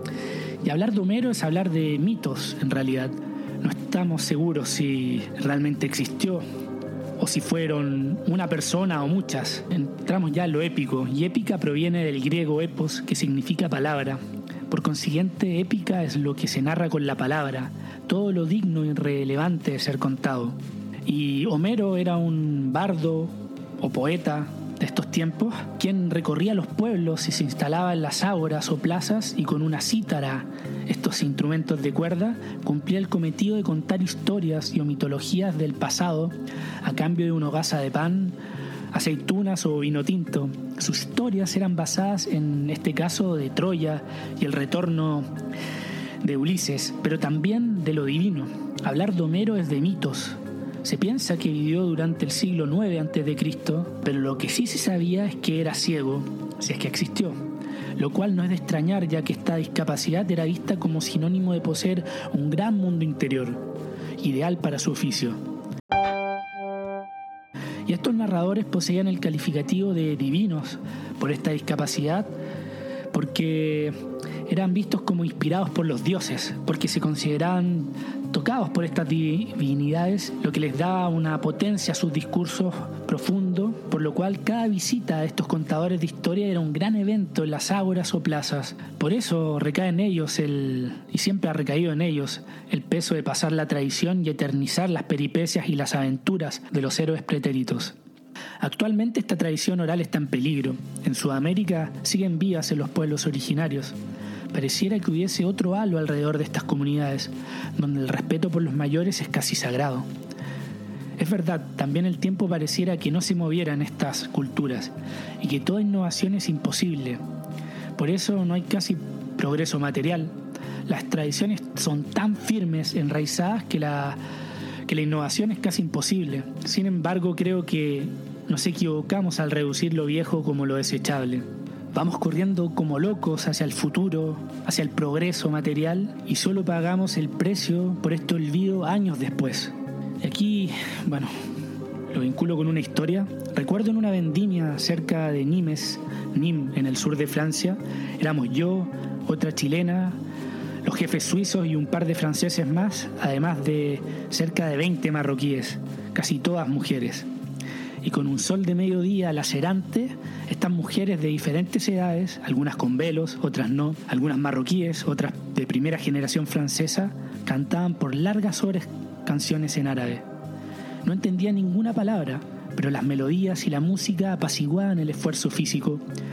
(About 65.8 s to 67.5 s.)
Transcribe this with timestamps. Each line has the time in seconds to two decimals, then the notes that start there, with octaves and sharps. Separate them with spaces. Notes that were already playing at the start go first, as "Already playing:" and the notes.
65.92 G3 G5
66.56 G3